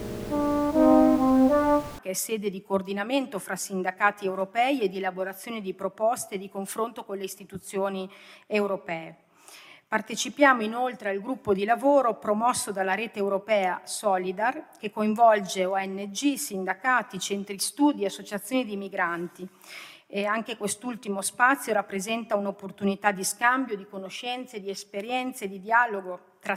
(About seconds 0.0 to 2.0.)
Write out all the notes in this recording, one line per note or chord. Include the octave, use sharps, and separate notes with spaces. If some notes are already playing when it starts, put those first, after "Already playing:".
Already playing: C2 A#2 G#3
D4
C4 D#4
C4
D4